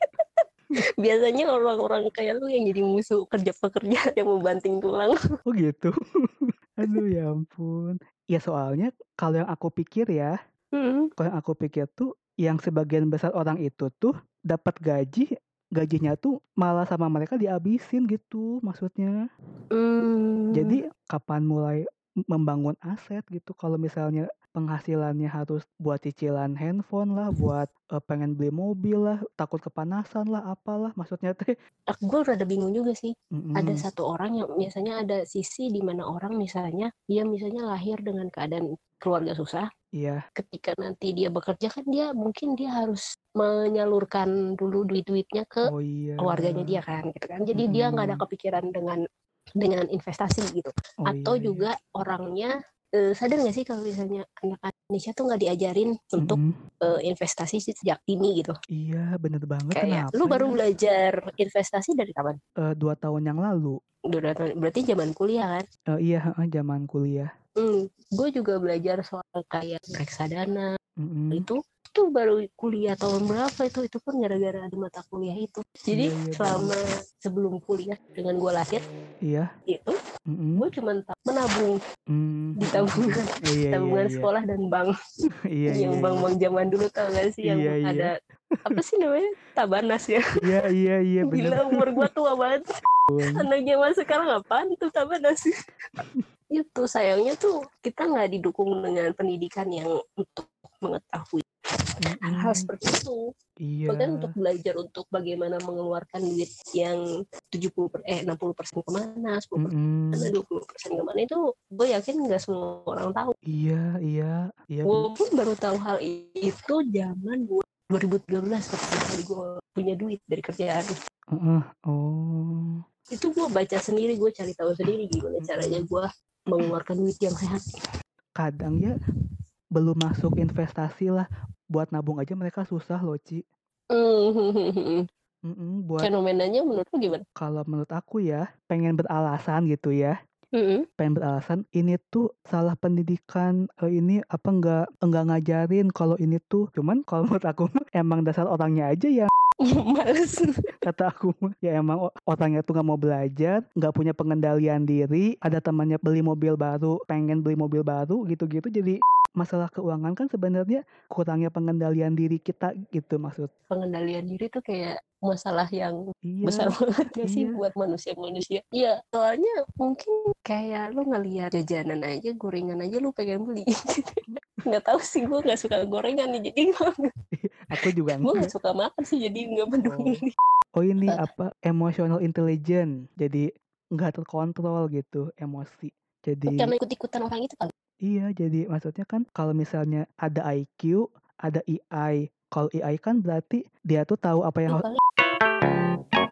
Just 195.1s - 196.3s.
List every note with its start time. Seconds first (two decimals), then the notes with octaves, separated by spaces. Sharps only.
195.19 E4 F4 B4 C#5
195.41 A3 G4 G6
195.62 C#2 F3 G4
196.13 F#2 A3 C4 G#5 A#5 C#6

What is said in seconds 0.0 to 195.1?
biasanya orang-orang kayak lu yang jadi musuh kerja pekerja yang membanting tulang Oh gitu. Aduh ya ampun. Ya soalnya kalau yang aku pikir ya, Hmm. kalau yang aku pikir tuh yang sebagian besar orang itu tuh dapat gaji gajinya tuh malah sama mereka dihabisin gitu maksudnya. Hmm. Jadi kapan mulai membangun aset gitu kalau misalnya penghasilannya harus buat cicilan handphone lah, buat eh, pengen beli mobil lah, takut kepanasan lah, apalah maksudnya teh. aku gue rada bingung juga sih Mm-mm. ada satu orang yang biasanya ada sisi di mana orang misalnya dia misalnya lahir dengan keadaan keluarga susah Iya, ketika nanti dia bekerja kan dia mungkin dia harus menyalurkan dulu duit-duitnya ke oh iya. keluarganya dia kan gitu kan jadi dia nggak ada kepikiran dengan dengan investasi gitu Oh atau iya, iya. juga orangnya eh, sadar nggak sih kalau misalnya anak-anak Indonesia tuh nggak diajarin untuk Mm-mm. eh, investasi sejak dini gitu Iya, bener banget. kayak Kenapa lu baru ya? belajar investasi dari kapan? Eh, dua tahun yang lalu. Dua tahun- berarti zaman kuliah kan? Eh, iya, zaman kuliah. Hmm, gue juga belajar soal kayak reksadana, Mm-mm. itu itu baru kuliah tahun berapa itu itu pun gara-gara ada mata kuliah itu jadi Iya, iya, selama sebelum kuliah dengan gue lahir Iya. itu Mm-mm. gue cuma menabung Mm. di tabungan Iya, tabungan iya, iya. sekolah dan bank Iya, iya, yang iya. bank-bank zaman dulu tau gak sih yang Iya, iya. ada apa sih namanya tabanas ya Iya, iya, iya, gila umur gua tua banget anak zaman sekarang apaan tuh tabanas itu sayangnya tuh kita nggak didukung dengan pendidikan yang untuk mengetahui Mm-mm. hal seperti itu Iya. bahkan untuk belajar untuk bagaimana mengeluarkan duit yang 70 per, eh 60 persen ke mana 10 persen Mm-mm. ke mana 20 persen ke mana itu gue yakin nggak semua orang tahu Iya, iya, iya. gue pun baru tahu hal itu zaman gua 2013 pertama kali gue punya duit dari kerjaan Heeh. Oh. Itu gue baca sendiri gue cari tahu sendiri gimana caranya gue mengeluarkan duit yang sehat. Kadang ya belum masuk investasi lah. Buat nabung aja mereka susah loh Ci. Hmm, Mm-mm, buat fenomenanya menurut lu gimana? kalau menurut aku ya pengen beralasan gitu ya. Hmm, pengen beralasan ini tuh salah pendidikan eh, ini apa enggak enggak ngajarin kalau ini tuh. Cuman kalau menurut aku emang dasar orangnya aja yang males. Kata aku ya emang o- orangnya tuh nggak mau belajar nggak punya pengendalian diri ada temannya beli mobil baru pengen beli mobil baru gitu-gitu. Jadi masalah keuangan kan sebenarnya kurangnya pengendalian diri kita gitu maksud. Pengendalian diri tuh kayak masalah yang iya besar banget gak sih iya. buat manusia-manusia? Iya soalnya mungkin kayak lu ngeliat jajanan aja gorengan aja lu pengen beli. Nggak tahu sih gue nggak suka gorengan nih jadi aku juga gue nggak suka makan sih jadi nggak peduli. Oh. Ini apa? Emotional intelligence. Jadi nggak terkontrol gitu emosi. Jadi karena ikut-ikutan orang itu kali. Iya, jadi maksudnya kan kalau misalnya ada IQ, ada EI. Kalau EI kan berarti dia tuh tahu apa yang harus.